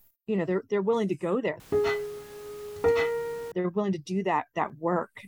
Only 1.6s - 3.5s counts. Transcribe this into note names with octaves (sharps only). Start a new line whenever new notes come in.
G#4
A#4